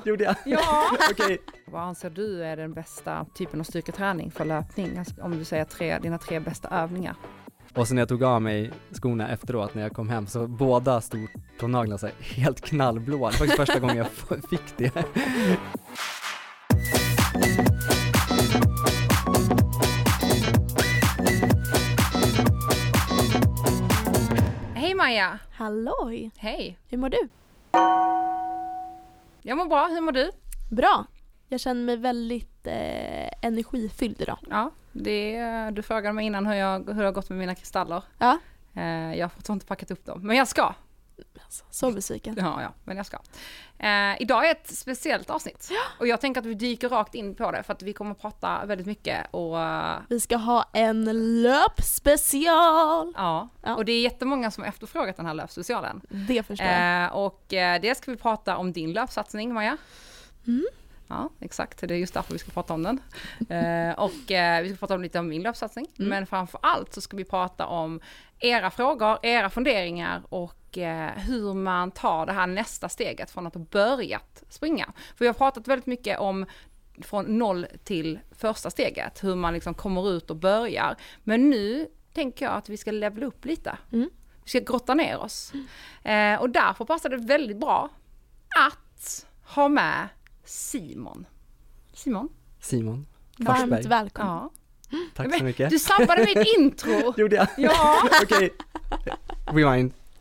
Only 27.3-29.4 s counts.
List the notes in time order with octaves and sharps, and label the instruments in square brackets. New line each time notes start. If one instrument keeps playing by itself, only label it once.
[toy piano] E4 C5 C#6 [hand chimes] F#5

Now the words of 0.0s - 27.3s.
Gjorde jag? Ja! Okej. Vad anser du är den bästa typen av styrketräning för löpning? Alltså, Om du säger tre, dina tre bästa övningar. Och så när jag tog av mig skorna efteråt när jag kom hem så båda stortånaglarna så här helt knallblå. Det var faktiskt första gången jag fick det. Maja! Halloj! Hej! Hur mår du?